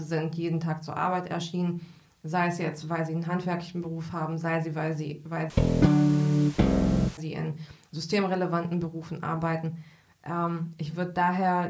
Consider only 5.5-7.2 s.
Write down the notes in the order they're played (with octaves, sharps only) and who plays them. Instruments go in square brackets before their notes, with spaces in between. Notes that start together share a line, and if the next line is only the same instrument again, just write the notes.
[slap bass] E1
D3 F#3 D4
F1 C2 G#2